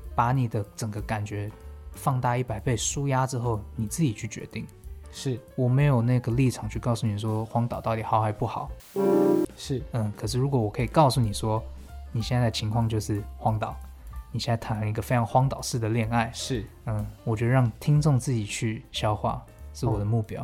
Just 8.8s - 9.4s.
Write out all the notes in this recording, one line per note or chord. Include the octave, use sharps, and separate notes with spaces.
F2 C#3 G3 G4
F4
D#4
F4